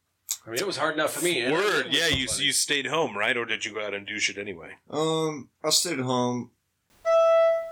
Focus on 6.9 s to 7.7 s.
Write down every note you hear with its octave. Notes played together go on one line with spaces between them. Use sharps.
E5